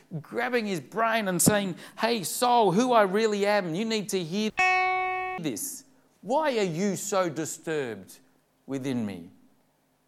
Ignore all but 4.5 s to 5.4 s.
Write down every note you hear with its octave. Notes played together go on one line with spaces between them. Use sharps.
F#4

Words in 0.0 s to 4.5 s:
grabbing his brain and saying, Hey, soul, who I really am, you need to hear